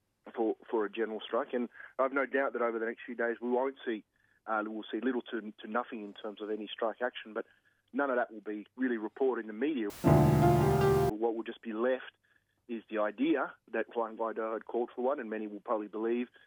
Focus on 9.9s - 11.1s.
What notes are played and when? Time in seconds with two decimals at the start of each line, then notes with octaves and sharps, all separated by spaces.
10.04 E1 D2 D3 F3 E4
10.24 E4
10.42 F4
10.61 G4
10.81 G4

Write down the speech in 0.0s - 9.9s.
for for a general strike. And I've no doubt that over the next few days we won't see uh, we'll see little to, to nothing in terms of any strike action. But none of that will be really reported in the media.